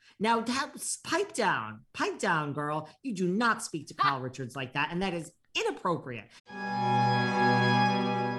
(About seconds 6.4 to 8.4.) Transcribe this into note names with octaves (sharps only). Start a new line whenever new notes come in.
B2 G3 G#5